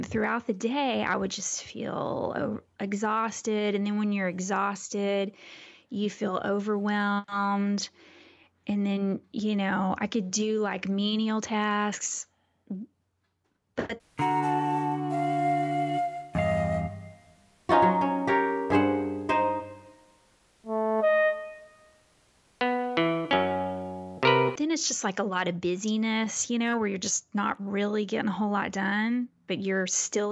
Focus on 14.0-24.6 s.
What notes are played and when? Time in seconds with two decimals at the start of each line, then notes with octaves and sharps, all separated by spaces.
14.19 D3 F#4 A#5
14.43 A5
15.11 F5
16.35 E2 G2 D#5 F5
17.69 C#4 D#4 F4 F#4
17.82 F#3
18.01 C#4
18.27 G4 A#4 C#5
18.70 G2 G#4 C5 F#5
19.29 D#4 C5 D#5
20.67 A3
21.02 D#5
22.61 B3
22.97 E3
23.31 F#2 C#4
24.23 C3 A#4 B4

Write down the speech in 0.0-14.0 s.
throughout the day, I would just feel exhausted. And then when you're exhausted, you feel overwhelmed. And then, you know, I could do like menial tasks, but